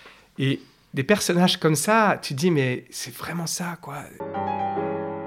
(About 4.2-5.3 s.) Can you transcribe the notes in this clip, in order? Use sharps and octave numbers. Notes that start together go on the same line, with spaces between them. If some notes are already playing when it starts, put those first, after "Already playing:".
Already playing: G2 E3 G#3 C#4 A5
G2 G5
G#5
G5
E3 G#3 C#4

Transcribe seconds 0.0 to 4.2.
Et des personnages comme ça, tu te dis mais c'est vraiment ça quoi.